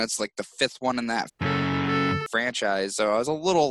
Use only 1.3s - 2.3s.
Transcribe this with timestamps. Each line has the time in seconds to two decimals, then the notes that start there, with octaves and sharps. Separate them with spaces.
1.41 F#2 C#3 A4
1.87 A4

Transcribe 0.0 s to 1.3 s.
it's like the fifth one in that